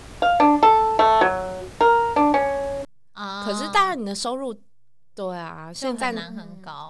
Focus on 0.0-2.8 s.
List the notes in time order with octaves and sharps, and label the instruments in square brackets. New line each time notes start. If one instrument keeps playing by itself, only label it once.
[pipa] F5
D4
A4
A3
F#3
A#4
D4
C#4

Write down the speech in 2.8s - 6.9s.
啊可是当然你的收入对啊，现在很高。